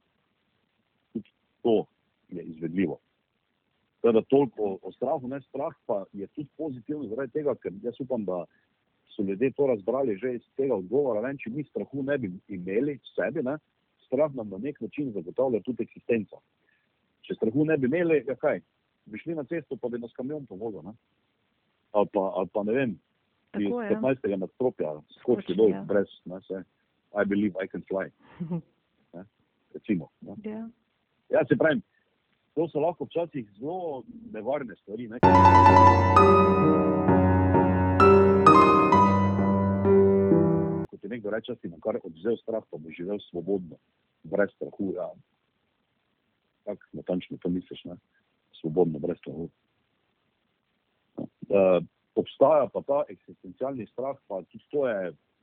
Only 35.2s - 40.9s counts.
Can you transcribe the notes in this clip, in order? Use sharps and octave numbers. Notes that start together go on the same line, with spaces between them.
F#2 A5
B5
A5
B5
F#2 A5
B5
A5
G3 D#6
D#3
F#2
F#2
G3 E6
D#3 D#6
C6
D#6
G2 B5
G2
G3
E3